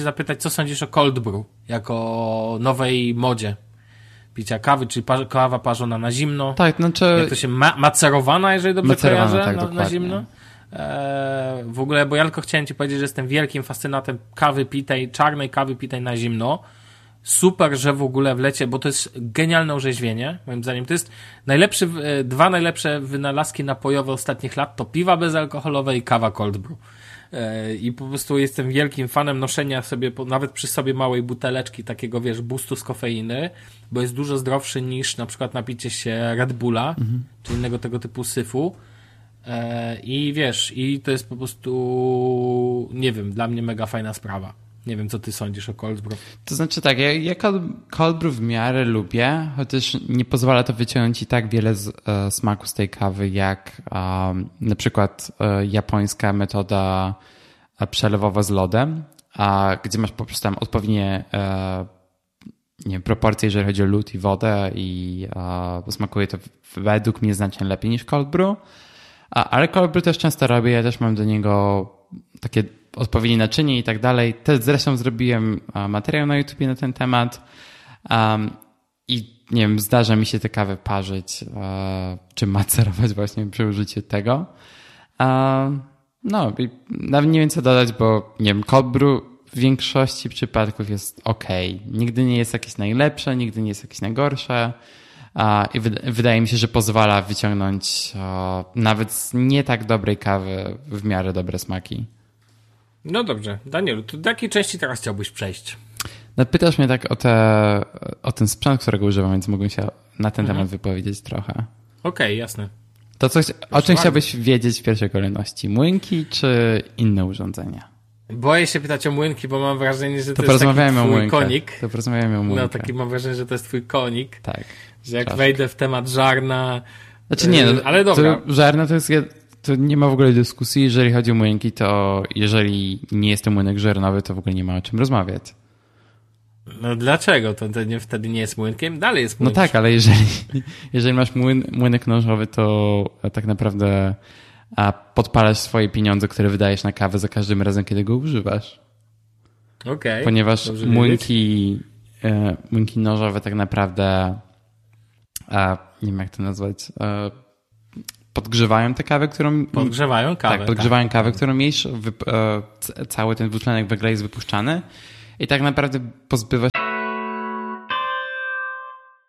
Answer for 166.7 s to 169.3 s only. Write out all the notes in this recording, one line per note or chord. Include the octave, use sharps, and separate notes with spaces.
A3 F#4 B4 C#5 E5
C5 D5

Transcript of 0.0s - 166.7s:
zapytać, co sądzisz o cold brew jako nowej modzie picia kawy, czyli pa kawa parzona na zimno. Tak, znaczy... Jak to się ma macerowana, jeżeli dobrze macerowana, kojarzę, tak, na, na, zimno. Eee, w ogóle, bo ja tylko chciałem ci powiedzieć, że jestem wielkim fascynatem kawy pitej, czarnej kawy pitej na zimno. Super, że w ogóle w lecie, bo to jest genialne orzeźwienie, moim zdaniem. To jest najlepszy, e, dwa najlepsze wynalazki napojowe ostatnich lat to piwa bezalkoholowe i kawa cold brew i po prostu jestem wielkim fanem noszenia sobie, nawet przy sobie małej buteleczki takiego, wiesz, boostu z kofeiny, bo jest dużo zdrowszy niż na przykład napicie się Red Bulla, mhm. czy innego tego typu syfu. E, I wiesz, i to jest po prostu, nie wiem, dla mnie mega fajna sprawa. Nie wiem, co ty sądzisz o cold brew. To znaczy tak, ja, ja cold brew w miarę lubię, chociaż nie pozwala to wyciągnąć i tak wiele z, e, smaku z tej kawy, jak e, na przykład e, japońska metoda e, przelewowa z lodem, a gdzie masz po prostu tam odpowiednie e, nie wiem, proporcje, jeżeli chodzi o lód i wodę i e, smakuje to według mnie znacznie lepiej niż cold brew. A, ale cold brew też często robię, ja też mam do niego takie odpowiednie naczynie i tak dalej. Też zresztą zrobiłem materiał na YouTube na ten temat um, i nie wiem, zdarza mi się tę kawę parzyć e, czy macerować właśnie przy użyciu tego. No, nawet nie wiem co dodać, bo nie wiem, brew w większości przypadków jest ok. Nigdy nie jest jakieś najlepsze, nigdy nie jest jakieś najgorsze. I wydaje mi się, że pozwala wyciągnąć nawet z nie tak dobrej kawy w miarę dobre smaki. No dobrze, Danielu, to do jakiej części teraz chciałbyś przejść? No, pytasz mnie tak o, te, o ten sprzęt, którego używam, więc mogłem się na ten mhm. temat wypowiedzieć trochę. Okej, okay, jasne. To coś, o czym chciałbyś wiedzieć w pierwszej kolejności? Młynki czy inne urządzenia? Boję się pytać o młynki, bo mam wrażenie, że to, to jest taki o twój konik. To porozmawiamy o młynkach. No, taki mam wrażenie, że to jest twój konik. Tak. Że jak wejdę w temat żarna... Znaczy nie, no, y, ale dobra. To żarna to jest... To nie ma w ogóle dyskusji, jeżeli chodzi o młynki, to jeżeli nie jest to młynek żarnowy, to w ogóle nie ma o czym rozmawiać. No dlaczego? To, to nie, wtedy nie jest młynkiem? Dalej jest młynkiem. No tak, ale jeżeli, jeżeli masz młyn, młynek nożowy, to tak naprawdę a podpalasz swoje pieniądze, które wydajesz na kawę za każdym razem, kiedy go używasz. Okej. Okay, Ponieważ młynki, e, młynki nożowe tak naprawdę a, nie wiem jak to nazwać e, podgrzewają tę kawę, którą... Podgrzewają kawę. Tak, podgrzewają tak. kawę, którą jesz, e, cały ten dwutlenek węgla jest wypuszczany i tak naprawdę pozbywa